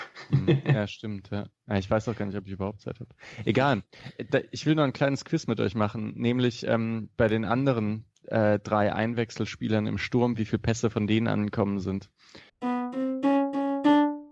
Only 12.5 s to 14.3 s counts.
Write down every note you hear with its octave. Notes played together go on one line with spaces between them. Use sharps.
B3
C4
C#4
C#4
D4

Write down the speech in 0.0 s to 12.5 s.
Mhm. ja, stimmt, ja. Ich weiß auch gar nicht, ob ich überhaupt Zeit habe. Egal. Ich will noch ein kleines Quiz mit euch machen, nämlich ähm, bei den anderen äh, drei Einwechselspielern im Sturm, wie viele Pässe von denen angekommen sind.